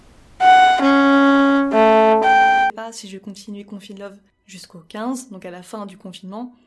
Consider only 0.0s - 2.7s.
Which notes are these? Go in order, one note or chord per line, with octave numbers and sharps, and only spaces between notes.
F#5
C#4
A3
G5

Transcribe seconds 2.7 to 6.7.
pas si je vais continuer Confine Love jusqu'au 15, donc à la fin du confinement,